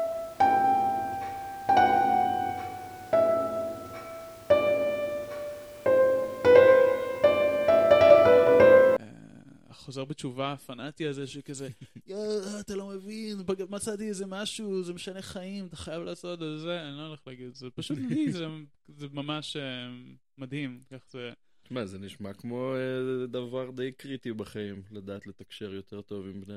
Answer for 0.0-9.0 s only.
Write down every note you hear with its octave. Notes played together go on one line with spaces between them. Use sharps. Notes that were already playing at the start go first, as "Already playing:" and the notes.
Already playing: E5
G5
G5
F#5
E5
D5
C5
B4
C5
D5
E5
D5
E5
D5
B4
B4
C5